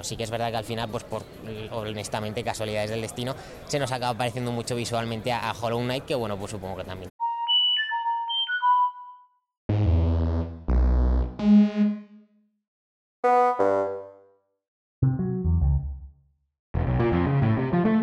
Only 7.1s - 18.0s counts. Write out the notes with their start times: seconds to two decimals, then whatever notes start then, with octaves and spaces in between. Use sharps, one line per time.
7.20 A#5
7.48 F#7
7.77 A6
7.90 A#5
8.05 A#5
8.29 G7
8.48 F#6
8.61 B5
9.69 G#2
9.86 E2
10.68 B1
11.39 G#3
13.24 B3
13.59 G2
15.03 C3
15.19 F#3
15.45 E2
15.61 C#2
16.75 E1
16.87 B1
16.99 A#2
17.12 F2
17.26 C#3
17.42 A2
17.57 C3
17.73 F3
17.85 A3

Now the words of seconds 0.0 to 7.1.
Sí que es verdad que al final, pues por honestamente casualidades del destino, se nos acaba pareciendo mucho visualmente a, Hollow Knight, que bueno, pues supongo que también